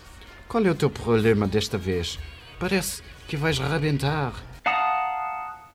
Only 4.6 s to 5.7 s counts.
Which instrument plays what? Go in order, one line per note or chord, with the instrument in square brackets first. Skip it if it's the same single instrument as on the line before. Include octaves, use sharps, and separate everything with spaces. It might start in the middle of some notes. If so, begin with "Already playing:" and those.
[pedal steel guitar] F5 F#5 A5 A#5 D#6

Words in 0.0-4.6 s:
Qual é o teu problema desta vez? Parece que vais rebentar.